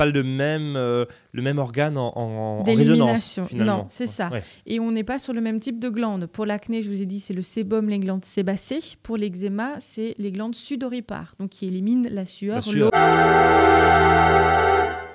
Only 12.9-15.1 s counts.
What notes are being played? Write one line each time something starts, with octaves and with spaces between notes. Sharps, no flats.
E2 G4 A4 F5 F#5 G6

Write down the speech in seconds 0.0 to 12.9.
pas le même, euh, le même organe en, en- en résonance finalement. Non, c'est ça. Ouais. et on n'est pas sur le même type de glande. Pour l'acné, je vous ai dit, c'est le sébum, les glandes sébacées. Pour l'eczéma, c'est les glandes sudoripares, donc qui éliminent la sueur, La sueur.